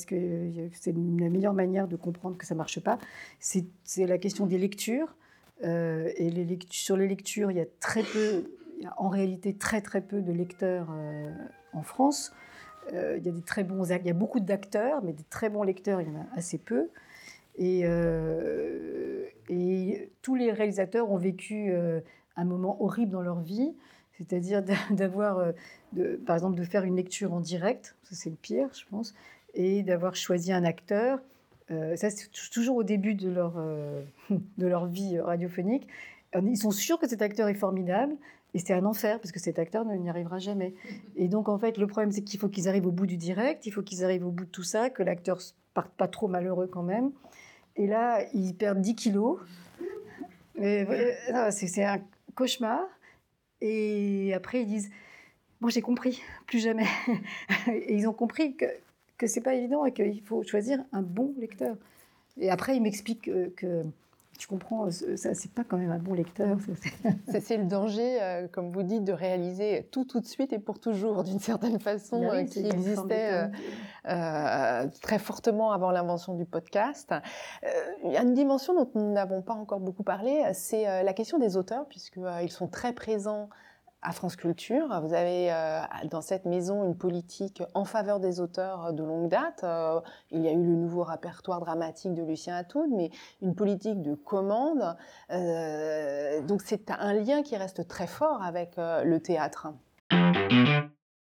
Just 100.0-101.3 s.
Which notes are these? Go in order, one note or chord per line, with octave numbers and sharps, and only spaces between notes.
F2
G2
B2
D3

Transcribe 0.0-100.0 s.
que euh, c'est la meilleure manière de comprendre que ça marche pas, c'est la question des lectures. Euh, et sur les lectures, il y a très peu, il y a en réalité très très peu de lecteurs euh, en France. Euh, il y a des très bons, il y a beaucoup d'acteurs, mais des très bons lecteurs, il y en a assez peu. Et, euh, tous les réalisateurs ont vécu un moment horrible dans leur vie, c'est-à-dire d'a- d'avoir, par exemple, de faire une lecture en direct, ça c'est le pire, je pense, et d'avoir choisi un acteur. Ça, c'est tou- toujours au début de leur, de leur vie radiophonique. Ils sont sûrs que cet acteur est formidable, et c'est un enfer, parce que cet acteur n'y arrivera jamais. Et donc, en fait, le problème, c'est qu'il faut qu'ils arrivent au bout du direct, il faut qu'ils arrivent au bout de tout ça, que l'acteur ne parte pas trop malheureux quand même. Et là, ils perdent 10 kilos. Euh, c'est un cauchemar. Et après, ils disent Bon, j'ai compris, plus jamais. et ils ont compris que, que c'est pas évident et qu'il faut choisir un bon lecteur. Et après, ils m'expliquent que, que tu comprends, ça, c'est pas quand même un bon lecteur. c'est- le danger, euh, comme vous dites, de réaliser tout tout de suite et pour toujours, d'une certaine façon, Il euh, qui existait euh, euh, très fortement avant l'invention du podcast. Euh, il y a une dimension dont nous n'avons pas encore beaucoup parlé, c'est euh, la question des auteurs, puisqu'ils sont très présents à France Culture. Vous avez euh, dans cette maison une politique en faveur des auteurs de longue date. Euh, il y a eu le nouveau répertoire dramatique de Lucien Atoud, mais une politique de commande. Euh, donc c'est un lien qui reste très fort avec le théâtre.